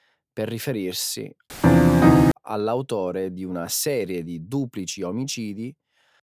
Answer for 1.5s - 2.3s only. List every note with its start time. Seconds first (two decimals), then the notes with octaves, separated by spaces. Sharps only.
1.64 E2 C3 F3 D4
2.02 D2 C3 E3 D#4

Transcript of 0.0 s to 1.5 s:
per riferirsi